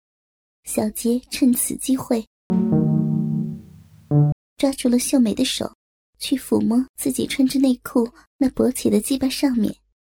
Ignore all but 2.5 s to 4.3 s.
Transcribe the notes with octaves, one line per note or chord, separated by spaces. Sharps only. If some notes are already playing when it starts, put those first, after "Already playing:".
Already playing: F#3 A3
D#3
D3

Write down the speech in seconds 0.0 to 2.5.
小杰趁此机会